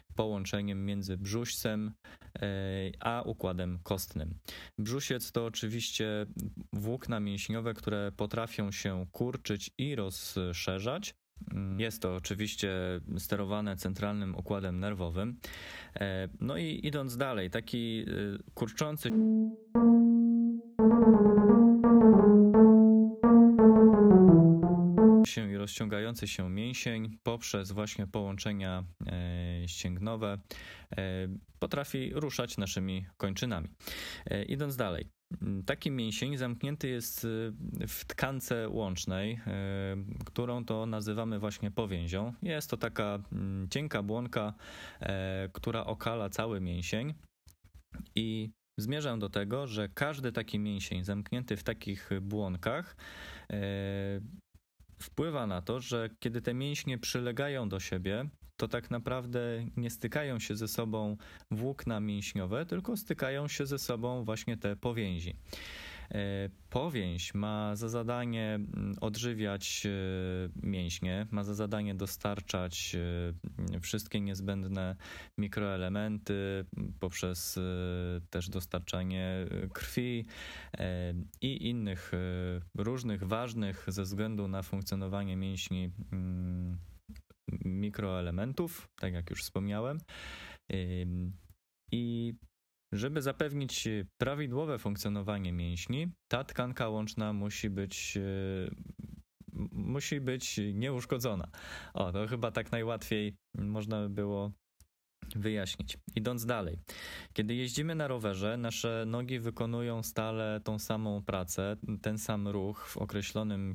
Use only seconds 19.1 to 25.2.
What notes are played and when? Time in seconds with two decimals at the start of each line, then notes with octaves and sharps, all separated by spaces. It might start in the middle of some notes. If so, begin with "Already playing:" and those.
Already playing: A3
19.75 A#3
20.79 A3
20.91 A#3
21.02 A3
21.14 G#3
21.26 G#3
21.37 G#3
21.49 A#3
21.84 A#3
22.01 A3
22.13 G3
22.19 G#3
22.54 A3
23.23 A#3
23.59 A3
23.76 A3
23.93 G#3
24.11 F#3
24.28 E3
24.63 F3
24.98 A3